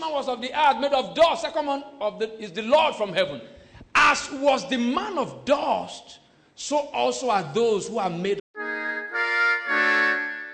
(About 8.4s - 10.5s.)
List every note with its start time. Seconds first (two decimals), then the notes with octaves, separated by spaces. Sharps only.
8.56 A#3 D#4 G#4
9.12 F4 A#4 D5 F5
9.68 A3 D4 F#4 A4 C#5